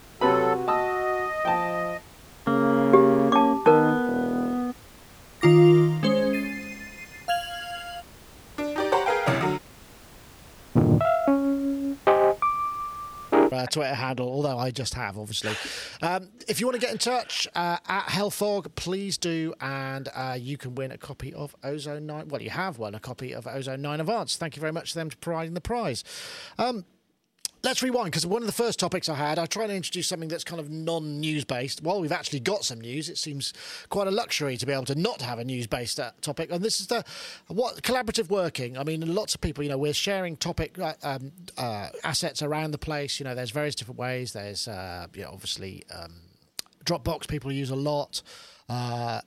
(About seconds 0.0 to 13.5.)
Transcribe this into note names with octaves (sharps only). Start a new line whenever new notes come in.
C3 F#3 F#4 A4 B4 B5
D#5 A5 D#6 E6
F3 G5 A5
C#3 A#3
G4
C#4 A5 D6
D#3 B3 A#4 A5
E1
D#3 F4 D6 A#6
G#3 C#4 C5
A6 C7 D#7
F5 F6 G#6 F7 F#7
D4
D#4 G4 D5
G4 C5 C#5 F#5 A#5 B5
G#4 A#4 B4 F5 G5
F#1 C#2 C3 C#4 E4 F6
D3 F#3
E2 G2 A#2 D3 D#3
E5 F5
C#4
G4 C5 D#5 G#5
D6
D4 E4 G4 G#4 A#4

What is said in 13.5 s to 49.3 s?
uh, Twitter handle? Although I just have, obviously. Um, if you want to get in touch uh, at Hellfog, please do, and uh, you can win a copy of Ozone Nine. Well, you have won a copy of Ozone Nine Advance. Thank you very much to them for providing the prize. Um, Let's rewind because one of the first topics I had, I tried to introduce something that's kind of non news based. While we've actually got some news, it seems quite a luxury to be able to not have a news based uh, topic. And this is the what collaborative working. I mean, lots of people, you know, we're sharing topic uh, um, uh, assets around the place. You know, there's various different ways. There's, uh, you know, obviously um, Dropbox people use a lot. Uh,